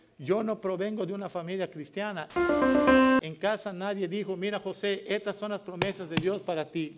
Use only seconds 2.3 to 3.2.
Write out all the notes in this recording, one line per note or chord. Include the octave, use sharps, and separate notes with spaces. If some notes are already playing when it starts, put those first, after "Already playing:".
F4
D4
C4
D4
C4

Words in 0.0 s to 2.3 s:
yo no provengo de una familia cristiana.